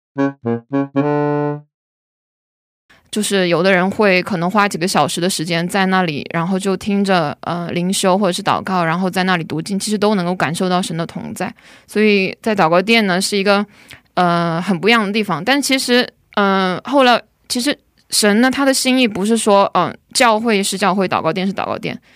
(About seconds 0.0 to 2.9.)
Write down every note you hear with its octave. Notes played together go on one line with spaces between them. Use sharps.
C#3
A#2
C#3
C#3
D3